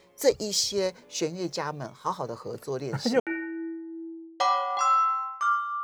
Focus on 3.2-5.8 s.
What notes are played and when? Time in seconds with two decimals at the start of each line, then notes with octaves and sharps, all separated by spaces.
3.27 E4
4.40 C#5 F#5 G5 B5 D6
4.77 G5 C6 E6
5.41 D6 F6